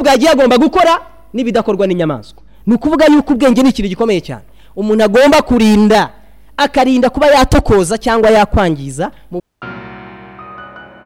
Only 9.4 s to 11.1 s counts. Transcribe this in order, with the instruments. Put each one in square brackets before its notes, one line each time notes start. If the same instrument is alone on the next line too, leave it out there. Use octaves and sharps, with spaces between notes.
[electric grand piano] C2 A#2 F#3 [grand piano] F6
[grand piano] D#6
F#6
F#6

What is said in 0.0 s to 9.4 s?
bwagiye agomba gukora n'ibidakorwa n'inyamaswa. Ni ukuvuga yuko ubwenge ni ikintu gikomeye cyane. Umuntu agomba kurinda akarinda kuba yatokoza cyangwa yakwangiza mu